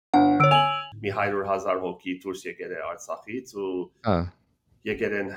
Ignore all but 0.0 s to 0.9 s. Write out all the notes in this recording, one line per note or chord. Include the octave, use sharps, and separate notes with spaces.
G1 D4 F#5
D3 C#5 E6 D7
G#5 F7 F#7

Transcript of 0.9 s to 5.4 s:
մի 100.000 հոգի դուրս եկել է Արցախից ու եկել են